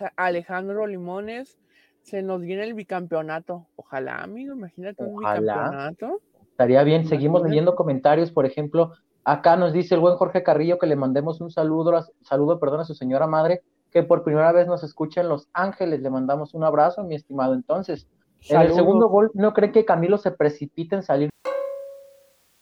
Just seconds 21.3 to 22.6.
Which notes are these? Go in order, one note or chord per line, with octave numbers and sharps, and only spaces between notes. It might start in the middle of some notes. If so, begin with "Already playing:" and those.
C5 C#5